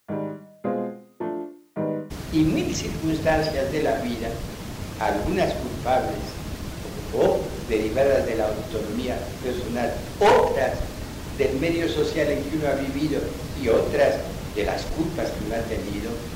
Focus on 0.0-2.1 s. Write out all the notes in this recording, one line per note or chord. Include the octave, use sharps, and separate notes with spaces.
G#2 D#3 G3
B2 G#3 C4 F4 G#4
F3 A3 D4
G#2 D#3 G3 B3